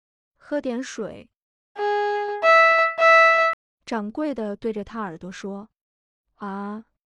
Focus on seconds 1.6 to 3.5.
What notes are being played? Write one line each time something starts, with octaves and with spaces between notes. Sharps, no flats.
G#4
E5
E5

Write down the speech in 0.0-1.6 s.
喝点水。